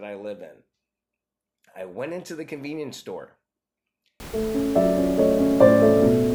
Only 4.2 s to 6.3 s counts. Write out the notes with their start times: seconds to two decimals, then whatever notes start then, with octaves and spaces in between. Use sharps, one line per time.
4.33 A3
4.54 C#4
4.75 F#3 D5 E5
4.97 C#4
5.18 A3 C#5 D#5
5.39 C#4
5.60 A2 C5 D5
5.82 A3
6.02 B2